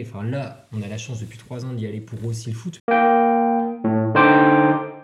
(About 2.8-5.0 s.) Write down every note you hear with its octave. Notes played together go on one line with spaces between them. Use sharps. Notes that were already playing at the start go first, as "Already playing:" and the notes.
A#3 G5
A2
D3 D#4 C5 G5 D6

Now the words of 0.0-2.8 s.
Enfin, là, on a la chance depuis 3 ans d'y aller pour aussi le foot,